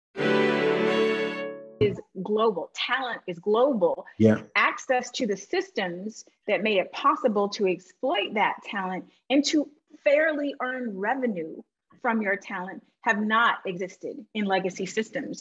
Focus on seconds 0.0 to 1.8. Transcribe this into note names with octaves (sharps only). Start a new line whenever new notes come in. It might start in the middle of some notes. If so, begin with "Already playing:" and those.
D3 F#3 A3 E4 G4 B4
A4 C#5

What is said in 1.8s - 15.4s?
it is global. Talent is global. Yeah. Access to the systems that made it possible to exploit that talent and to fairly earn revenue from your talent have not existed in legacy systems.